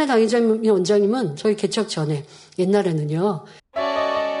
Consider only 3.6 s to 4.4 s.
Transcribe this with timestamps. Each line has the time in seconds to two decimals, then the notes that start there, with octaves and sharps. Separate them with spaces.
3.75 C#4 F#4 A4 D5 E5
3.96 D#5
4.14 D#5